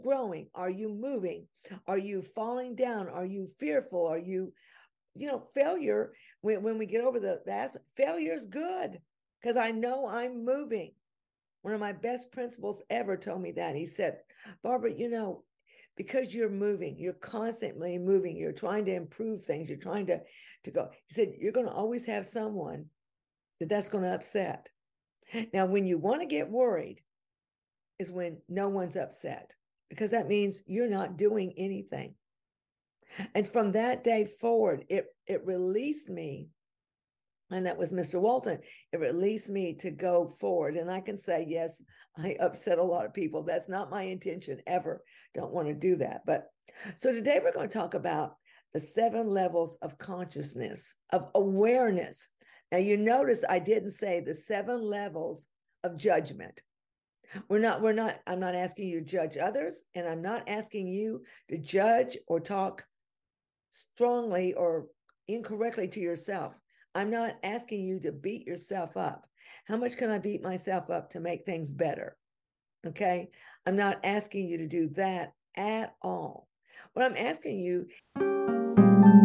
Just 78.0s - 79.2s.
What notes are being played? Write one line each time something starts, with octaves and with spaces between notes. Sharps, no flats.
C#4 G4
A#3
A#2 G3 G#3 C4 G4
A5 G6